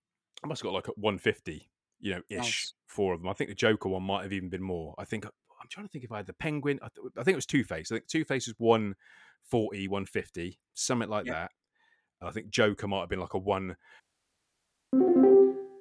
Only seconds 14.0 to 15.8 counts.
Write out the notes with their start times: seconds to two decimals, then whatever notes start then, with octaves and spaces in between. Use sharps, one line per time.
14.93 C4
15.01 F#4
15.08 F4
15.16 C4
15.23 G4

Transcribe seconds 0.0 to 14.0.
I must have got like one fifty, you know, ish Nice. four of them. I think the Joker one might have even been more. I think I'm trying to think if I had the Penguin. I, th- I think it was Two Face. I think Two Face was 140, 150, something like Yeah. that. I think Joker might have been like a one.